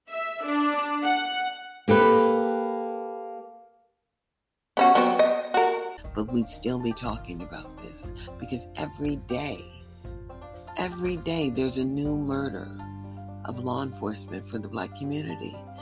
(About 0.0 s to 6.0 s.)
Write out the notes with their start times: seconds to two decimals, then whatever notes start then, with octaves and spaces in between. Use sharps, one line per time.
0.11 E5
0.44 D4
1.04 F#5
1.88 A#3 G4 A4 B4
4.77 B3 C#4 F#4
4.95 F#3 B3 C4
5.19 D#5
5.54 F#4 A#4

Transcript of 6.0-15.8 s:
but we'd still be talking about this because every day, every day, there's a new murder of law enforcement for the black community.